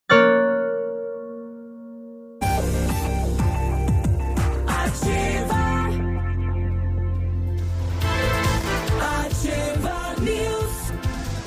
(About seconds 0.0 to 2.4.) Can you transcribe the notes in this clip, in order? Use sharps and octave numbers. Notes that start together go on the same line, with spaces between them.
A#3 C#5 F6 F#6 A6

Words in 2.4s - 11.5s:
Ativa. Ativa News.